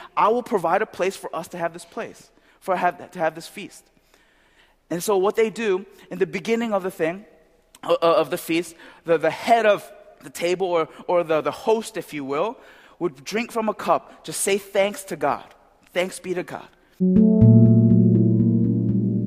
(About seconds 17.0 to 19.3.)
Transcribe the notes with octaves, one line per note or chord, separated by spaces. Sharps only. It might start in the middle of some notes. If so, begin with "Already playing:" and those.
Already playing: F#3
A3
A#2
A#2
F#3
E4
A#3
C#4
G3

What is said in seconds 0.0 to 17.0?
I will provide a place for us to have this place, for have, to have this feast. And so, what they do in the beginning of the thing, uh, uh, of the feast, the, the head of the table, or, or the, the host, if you will, would drink from a cup, to say thanks to God. Thanks be to God.